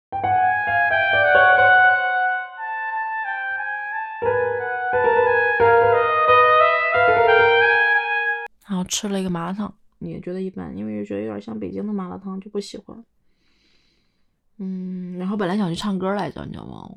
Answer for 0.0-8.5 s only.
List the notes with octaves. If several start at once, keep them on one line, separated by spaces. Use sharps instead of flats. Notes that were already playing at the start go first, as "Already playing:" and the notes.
G5
F#5 G#5
F5
E5 G5
D5
F#5
C#5
C5 F#5
F#5
A5
A5
G5
G#5
A5
A#4
B4 G#5
F#5
B4 A5
A#4
B4
G#5
A#4 F5
B4
D#5
B4 D#5
E5
B4 F5
A4
A#4
G5
A#4
G#5
G#5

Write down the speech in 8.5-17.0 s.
然后吃了一个麻辣烫，也觉得一般，因为觉得有点像北京的麻辣烫，就不喜欢。嗯，然后本来想去唱歌来着，你知道吗？